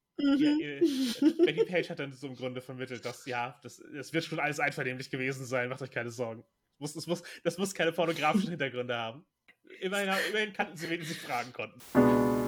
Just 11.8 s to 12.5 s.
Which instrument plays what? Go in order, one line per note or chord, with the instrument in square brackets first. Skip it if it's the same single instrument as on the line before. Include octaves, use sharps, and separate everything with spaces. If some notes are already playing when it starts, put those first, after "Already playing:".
[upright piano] C#2 B2 G#3 B3 D4